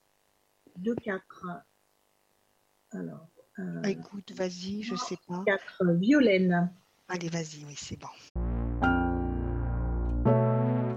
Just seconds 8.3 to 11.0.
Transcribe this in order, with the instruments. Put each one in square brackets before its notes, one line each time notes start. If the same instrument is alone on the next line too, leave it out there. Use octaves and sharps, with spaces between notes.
[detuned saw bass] A#1
[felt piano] F2 G5 F6
[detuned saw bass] B2 [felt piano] A3 C#5 E5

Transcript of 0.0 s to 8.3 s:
2-4. Alors. Euh, écoute, vas-y, je sais pas. 4, Violaine. Allez, vas-y, oui, c'est bon.